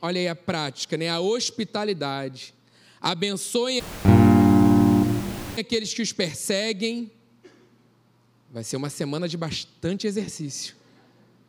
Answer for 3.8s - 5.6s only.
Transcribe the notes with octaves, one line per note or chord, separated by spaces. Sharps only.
G2 A#2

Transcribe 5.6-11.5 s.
aqueles que os perseguem Vai ser uma semana de bastante exercício.